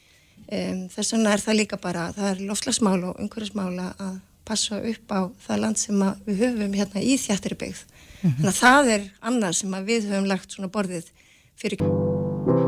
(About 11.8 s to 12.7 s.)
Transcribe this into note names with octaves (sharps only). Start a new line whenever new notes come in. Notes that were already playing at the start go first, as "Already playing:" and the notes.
Already playing: G1 G2 E3
C3 E3 C4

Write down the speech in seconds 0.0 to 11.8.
e, þess vegna er það líka bara, það er lofslagsmál og umhverfismála að passa upp á það land sem við höfum hérna í þjættirbyggð mm -hmm. þannig að það er annað sem við höfum lagt svona borðið fyrir